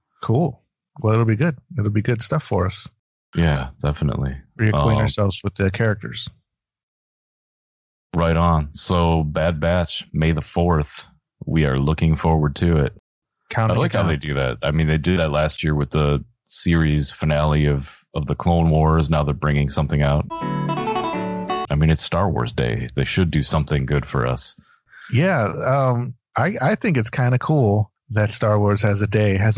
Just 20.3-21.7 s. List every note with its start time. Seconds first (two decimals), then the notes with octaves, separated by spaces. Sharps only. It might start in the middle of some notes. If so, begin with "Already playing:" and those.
Already playing: E4
20.41 D2 D3 F#3 B3
20.69 E4
20.77 B2 A3 F#4
20.87 A4
20.96 F#4
21.04 E4
21.13 A2 F#3 A3 D4
21.49 A3 F#4